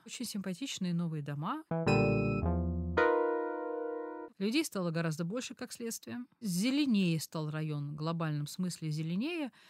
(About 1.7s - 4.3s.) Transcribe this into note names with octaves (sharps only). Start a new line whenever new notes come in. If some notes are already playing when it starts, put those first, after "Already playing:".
E3
B1 A#2 D3 G3 E6 D#7
E2 F3
D#4 F4 A#4 B4